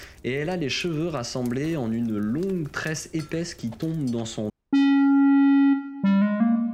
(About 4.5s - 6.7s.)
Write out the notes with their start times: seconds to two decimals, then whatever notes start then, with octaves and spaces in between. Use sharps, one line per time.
4.73 C#4
6.04 G3
6.22 G#3
6.40 A#3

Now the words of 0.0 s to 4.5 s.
et elle a les cheveux rassemblés en une longue tresse épaisse qui tombe dans son